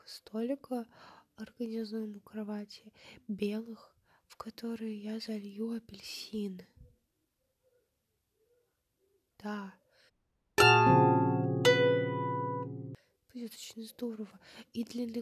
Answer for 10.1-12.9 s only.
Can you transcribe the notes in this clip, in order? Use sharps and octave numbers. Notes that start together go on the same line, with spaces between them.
A#2 F#4 G#4 A5 F6
C#3 F3 C4
B4